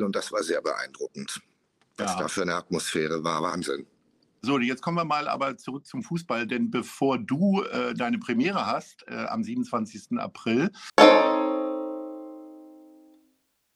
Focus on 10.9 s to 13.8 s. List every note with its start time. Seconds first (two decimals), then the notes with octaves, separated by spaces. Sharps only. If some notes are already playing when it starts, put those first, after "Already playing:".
10.98 C4 D#4 A4 C#5